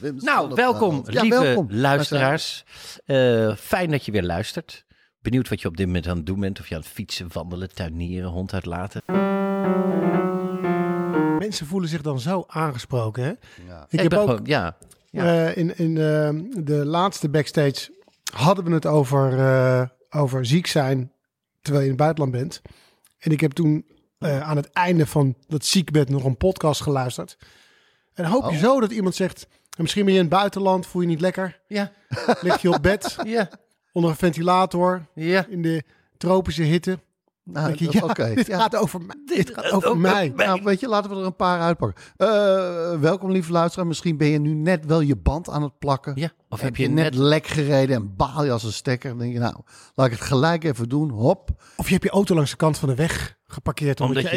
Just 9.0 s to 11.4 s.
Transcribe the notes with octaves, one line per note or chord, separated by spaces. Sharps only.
F#3
G3
F#3
E3
F3
F#3
F3
D#3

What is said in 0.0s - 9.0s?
Nou, welkom, Ja, lieve welkom. luisteraars. Eh, fijn dat je weer luistert. Benieuwd wat je op dit moment aan het doen bent. Of je aan het fietsen, wandelen, tuinieren, hond uitlaten.